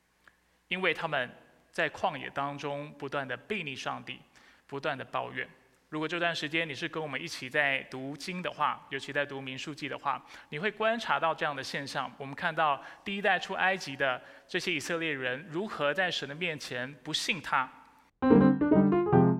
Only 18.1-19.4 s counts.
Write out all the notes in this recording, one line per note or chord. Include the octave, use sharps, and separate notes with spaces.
C4
D3 G3 A#3
C4
D4
D3 G3 D#4
F4
G#4
C3 F3 G#3 G4